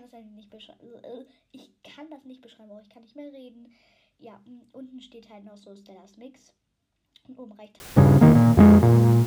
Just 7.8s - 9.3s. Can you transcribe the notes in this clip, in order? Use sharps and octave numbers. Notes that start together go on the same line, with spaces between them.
D#1 G2 C#3
E1 D#3 A#3
A#2
F2 G3 G#3
A#2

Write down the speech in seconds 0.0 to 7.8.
das eigentlich nicht beschreiben. Also, ich kann das nicht beschreiben, aber ich kann nicht mehr reden. Ja, unten steht halt noch so Stellas Mix. Und oben reicht